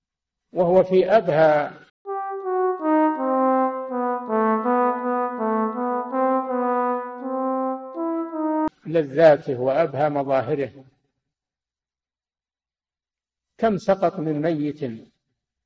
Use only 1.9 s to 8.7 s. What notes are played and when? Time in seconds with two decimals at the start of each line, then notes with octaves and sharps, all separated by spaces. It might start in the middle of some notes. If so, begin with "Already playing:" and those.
2.07 G4
2.44 F#4
2.81 D#4
3.18 C4
3.91 B3
4.29 A3
4.65 B3
5.01 B3
5.39 A3
5.75 B3
6.13 C4
6.49 B3
7.22 C4
7.96 E4
8.32 D#4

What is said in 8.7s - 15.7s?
لذاته وأبهى مظاهره. كم سقط من ميت.